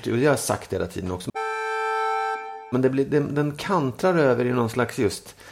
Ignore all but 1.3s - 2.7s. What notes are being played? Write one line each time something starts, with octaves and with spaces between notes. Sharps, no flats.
A4 G5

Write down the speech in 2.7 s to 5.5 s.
Men det blir, den, den kantrar över i någon slags just...